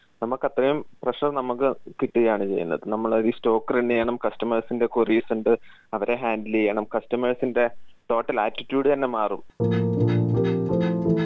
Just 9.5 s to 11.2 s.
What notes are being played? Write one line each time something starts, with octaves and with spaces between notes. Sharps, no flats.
A2 F3 A#3
A#2 F3 A3 D4
F3 C4 G4 A#4
F3 A3 E4 A4 C5
E3 A3 E4 A4